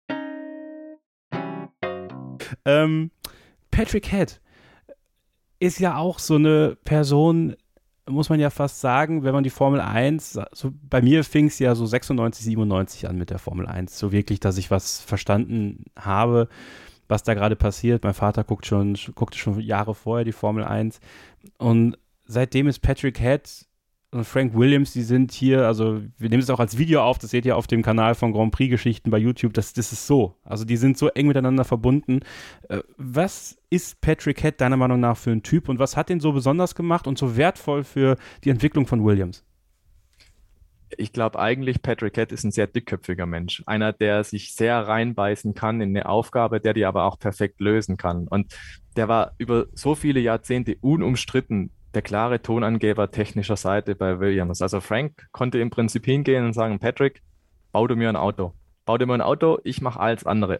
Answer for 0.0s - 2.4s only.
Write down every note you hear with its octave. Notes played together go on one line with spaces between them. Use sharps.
C#4 D#4
C2 E3 F#3 G3 C#4
F#2 F#4 C5 D#5 F5
C2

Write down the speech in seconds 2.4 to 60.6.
Ähm, Patrick Head ist ja auch so eine Person, muss man ja fast sagen, wenn man die Formel 1, so bei mir fing es ja so 96, 97 an mit der Formel 1, so wirklich, dass ich was verstanden habe, was da gerade passiert. Mein Vater guckt schon, guckte schon Jahre vorher die Formel 1 und seitdem ist Patrick Head und Frank Williams, die sind hier, also wir nehmen es auch als Video auf, das seht ihr auf dem Kanal von Grand Prix Geschichten bei YouTube, das, das ist so. Also die sind so eng miteinander verbunden. Äh, was ist Patrick Head deiner Meinung nach für ein Typ und was hat ihn so besonders gemacht und so wertvoll für die Entwicklung von Williams? Ich glaube eigentlich, Patrick Head ist ein sehr dickköpfiger Mensch. Einer, der sich sehr reinbeißen kann in eine Aufgabe, der die aber auch perfekt lösen kann. Und der war über so viele Jahrzehnte unumstritten der klare Tonangeber technischer Seite bei Williams. Also Frank konnte im Prinzip hingehen und sagen, Patrick, bau du mir ein Auto. Bau dir mir ein Auto, ich mache alles andere.